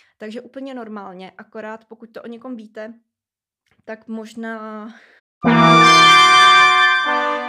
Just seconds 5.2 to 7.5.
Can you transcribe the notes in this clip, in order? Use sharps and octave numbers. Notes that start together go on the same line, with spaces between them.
E3 A#3 F#4 D6
C6 G6 A6
B3 D4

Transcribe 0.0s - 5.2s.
Takže úplně normálně, akorát pokud to o někom víte, tak možná